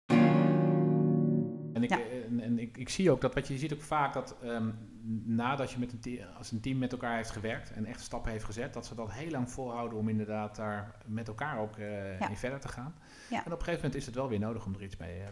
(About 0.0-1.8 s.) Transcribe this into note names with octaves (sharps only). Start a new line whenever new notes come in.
A#2 D#3 F#3 C#4 D4 F4